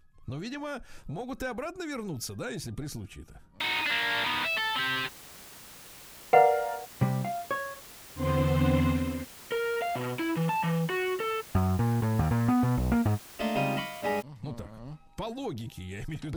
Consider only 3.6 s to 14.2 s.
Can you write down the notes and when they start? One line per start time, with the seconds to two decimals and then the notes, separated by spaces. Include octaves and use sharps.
3.61 D#4 F#4
3.87 A#3 D4
4.24 D#3 B3
4.45 E5
4.57 A4
4.75 C4 G4
6.33 A#4 B4 D5 F5 F#5
7.01 C3 G3
7.25 F5
7.51 C#5
8.15 E2 D3 B3 C4 C5 C6
9.52 A#4
9.82 F5
9.95 B2
10.19 E4
10.36 E3
10.49 A5
10.63 E3
10.90 F#4
11.20 A4
11.55 F#2
11.79 A#2
12.02 A2
12.19 D#2
12.31 A#2
12.48 B3
12.63 B2
12.77 B1
12.92 A#3
13.06 G#2
13.39 A3 A#3 D4 F4 D#5
13.55 C#2 G3 C4 D#4 F4 D#6
13.76 D#5 F5 B5 C#6 D6
14.03 G2 G3 G#3 G#5 A#5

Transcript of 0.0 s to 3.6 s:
Но, видимо, могут и обратно вернуться, да, если при случае-то.